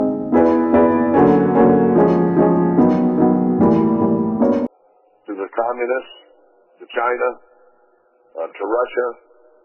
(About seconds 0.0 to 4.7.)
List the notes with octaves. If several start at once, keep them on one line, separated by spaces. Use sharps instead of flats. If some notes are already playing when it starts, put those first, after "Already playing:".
Already playing: G#3 C4 D#4
B3 E4 G#4 B4 D5
B3 E4 G#4 B4 D5
D3 F#3 A#3 C#4
D3 F#3 A#3 C#4
F3 G#3 C#4
F3 G#3 C#4
D#3 F#3 B3
D#3 F#3 B3
A2 E3 G3 A#3
A2 E3 G3 A#3
B3 D4 F#4 A#4 C#5